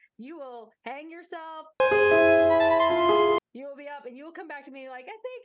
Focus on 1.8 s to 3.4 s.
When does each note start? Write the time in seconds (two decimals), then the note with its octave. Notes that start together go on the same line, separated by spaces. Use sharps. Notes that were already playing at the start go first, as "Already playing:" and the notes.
Already playing: C5 G#5
1.91 G#4
2.11 E4
2.50 B5
2.60 A5
2.70 B5
2.79 C6
2.90 F4 C6
3.09 G#4